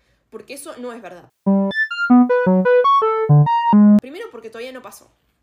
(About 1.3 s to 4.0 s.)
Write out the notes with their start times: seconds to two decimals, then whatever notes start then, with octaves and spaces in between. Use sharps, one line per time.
1.46 G3
1.71 A6
1.91 F6
2.10 B3
2.29 B4
2.47 F#3
2.65 B4
2.84 C#6
3.02 A4
3.29 D3
3.46 A#5
3.73 G#3